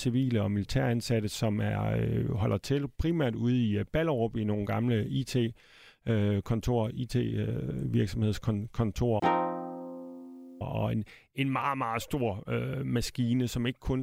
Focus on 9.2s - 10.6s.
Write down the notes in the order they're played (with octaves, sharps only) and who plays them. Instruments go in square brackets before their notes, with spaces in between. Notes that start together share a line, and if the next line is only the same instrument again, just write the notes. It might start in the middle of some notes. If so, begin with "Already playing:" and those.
[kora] F3 C4 D#4 A#4